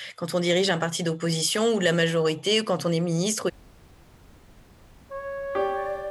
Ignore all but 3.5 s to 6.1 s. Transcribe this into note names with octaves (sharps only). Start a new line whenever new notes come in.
C#5
G4 D5